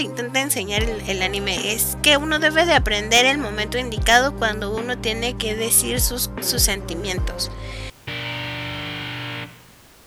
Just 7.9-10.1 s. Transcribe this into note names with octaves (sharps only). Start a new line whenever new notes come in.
D4 A#4